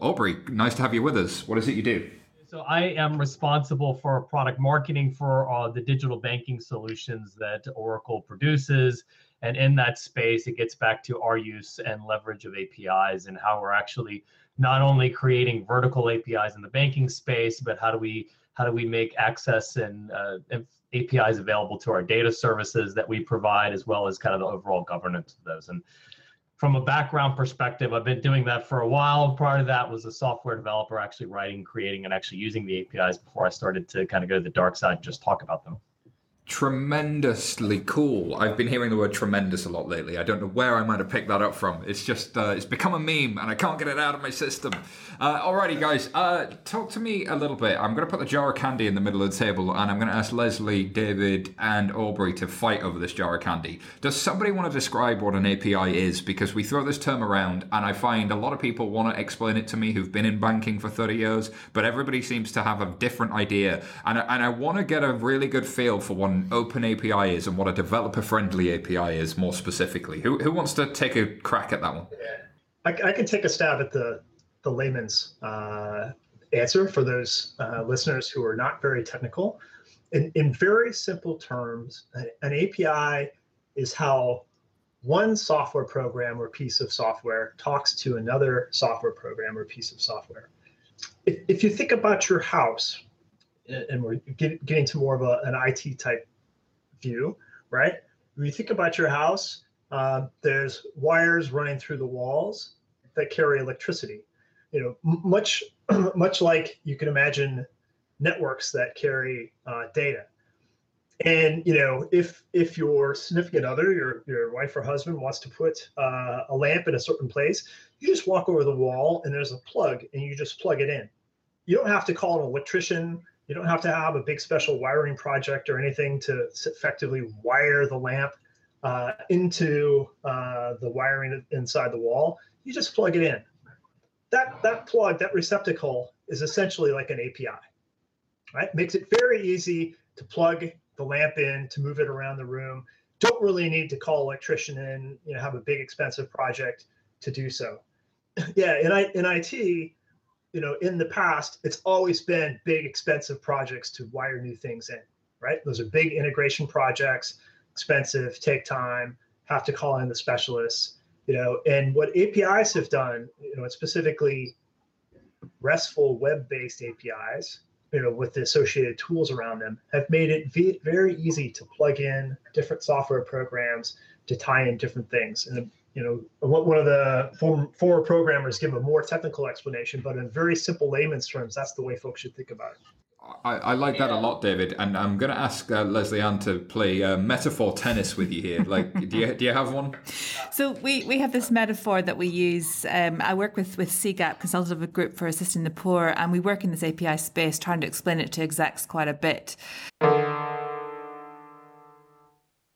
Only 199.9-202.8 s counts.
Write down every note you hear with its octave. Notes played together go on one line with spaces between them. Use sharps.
D3 D#3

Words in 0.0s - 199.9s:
Aubrey, nice to have you with us. What is it you do? So I am responsible for product marketing for uh, the digital banking solutions that Oracle produces. And in that space, it gets back to our use and leverage of APIs and how we're actually not only creating vertical APIs in the banking space, but how do we how do we make access and, uh, APIs available to our data services that we provide, as well as kind of the overall governance of those. And from a background perspective, I've been doing that for a while. Part of that was a software developer, actually writing, creating, and actually using the APIs before I started to kind of go to the dark side and just talk about them tremendously cool. I've been hearing the word tremendous a lot lately. I don't know where I might have picked that up from. It's just, uh, it's become a meme and I can't get it out of my system. Uh, alrighty, guys, uh, talk to me a little bit. I'm going to put the jar of candy in the middle of the table and I'm going to ask Leslie, David, and Aubrey to fight over this jar of candy. Does somebody want to describe what an API is? Because we throw this term around and I find a lot of people want to explain it to me who've been in banking for 30 years, but everybody seems to have a different idea. And, and I want to get a really good feel for what an open API is and what a developer friendly API is more specifically. Who, who wants to take a crack at that one? I, I can take a stab at the the layman's uh, answer for those uh, listeners who are not very technical. In, in very simple terms, an API is how one software program or piece of software talks to another software program or piece of software. If, if you think about your house, and we're get, getting to more of a, an IT type view, right? When you think about your house, uh, there's wires running through the walls that carry electricity you know, much much like you can imagine networks that carry uh, data. And you know, if if your significant other, your your wife or husband, wants to put uh, a lamp in a certain place, you just walk over the wall and there's a plug, and you just plug it in. You don't have to call an electrician. You don't have to have a big special wiring project or anything to effectively wire the lamp uh, into uh, the wiring inside the wall. You just plug it in that that plug, that receptacle, is essentially like an API. Right, makes it very easy to plug the lamp in, to move it around the room. Don't really need to call electrician in, you know, have a big expensive project to do so. yeah, in I in IT, you know, in the past, it's always been big expensive projects to wire new things in. Right, those are big integration projects, expensive, take time, have to call in the specialists you know and what apis have done you know specifically restful web-based apis you know with the associated tools around them have made it very easy to plug in different software programs to tie in different things and you know one of the former programmers give a more technical explanation but in very simple layman's terms that's the way folks should think about it I, I, like that a lot, David, and I'm going to ask uh, Leslie Ann to play uh, metaphor tennis with you here. Like, do you do you have one? So we, we have this metaphor that we use. Um, I work with with CGAP, Consultative Group for Assisting the Poor, and we work in this API space, trying to explain it to execs quite a bit.